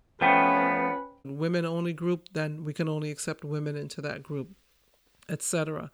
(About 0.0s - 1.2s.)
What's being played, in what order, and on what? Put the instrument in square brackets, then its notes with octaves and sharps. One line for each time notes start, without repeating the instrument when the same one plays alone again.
[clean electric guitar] F3 A3 B3 [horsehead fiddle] C#4 B4 [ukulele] C5 G5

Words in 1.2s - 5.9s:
women only group, then we can only accept women into that group etc.